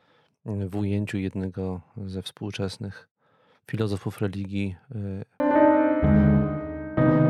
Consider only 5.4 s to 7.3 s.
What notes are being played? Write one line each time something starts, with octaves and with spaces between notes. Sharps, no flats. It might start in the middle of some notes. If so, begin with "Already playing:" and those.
Already playing: C4 D4
D4
D#4
D#2 D3 G#3
C3 D#3 B3 D#4